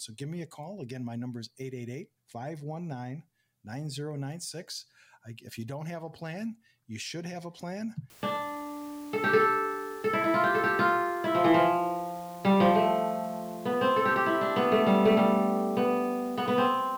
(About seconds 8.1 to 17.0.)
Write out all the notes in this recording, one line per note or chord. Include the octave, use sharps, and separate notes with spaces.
D4
A4
G4
A4
A4
E4
E4
F4
G4
A4
G4
F4
E4
F3
E3
F3
G3
F3
A3
B3
C4
A4
G4
G4
E4
D4
B3
A3
G3
A3
G3
B3
B3
B3
C4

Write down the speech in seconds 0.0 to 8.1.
So give me a call. Again, my number is 888 519 9096. If you don't have a plan, you should have a plan.